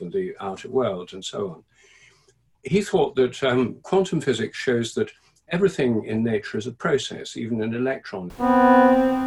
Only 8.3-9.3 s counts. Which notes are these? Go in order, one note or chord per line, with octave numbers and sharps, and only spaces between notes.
B3 C4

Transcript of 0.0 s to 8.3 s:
and the outer world, and so on. He thought that um, quantum physics shows that everything in nature is a process, even an electron